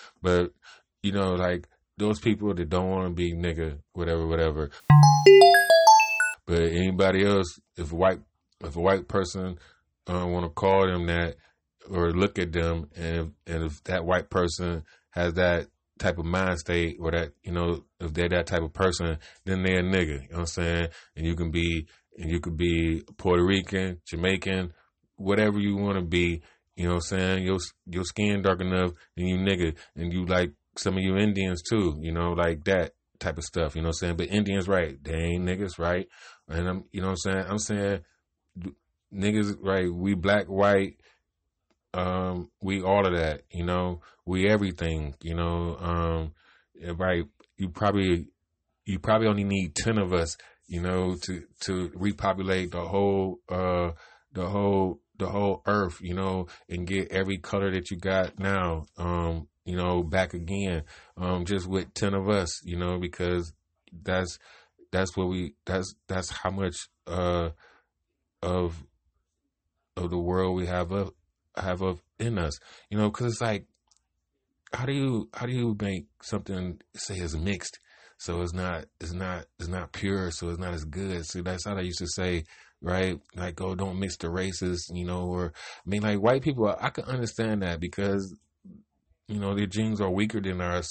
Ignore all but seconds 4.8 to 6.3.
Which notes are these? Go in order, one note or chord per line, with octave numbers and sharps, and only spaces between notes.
D3
G#5
G4
F5
G#6
E5
A5
E7
F#6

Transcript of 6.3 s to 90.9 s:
But anybody else, if white if a white person uh, want to call them that or look at them, and and if that white person has that type of mind state or that you know if they're that type of person, then they're a nigga. You know what I'm saying? And you can be and you could be Puerto Rican, Jamaican, whatever you want to be. You know what I'm saying? Your your skin dark enough, and you nigga, and you like some of you Indians too. You know, like that type of stuff. You know what I'm saying? But Indians, right? They ain't niggas, right? And I'm, you know what I'm saying? I'm saying niggas, right? We black, white, um, we all of that, you know, we everything, you know, um, right? You probably, you probably only need 10 of us, you know, to, to repopulate the whole, uh, the whole, the whole earth, you know, and get every color that you got now, um, you know, back again, um, just with 10 of us, you know, because that's, that's what we, that's, that's how much, uh, of of the world we have of have of in us. You know, because it's like, how do you how do you make something say is mixed? So it's not it's not it's not pure. So it's not as good. So that's how they used to say, right? Like, oh, don't mix the races. You know, or I mean, like white people, I can understand that because you know their genes are weaker than ours.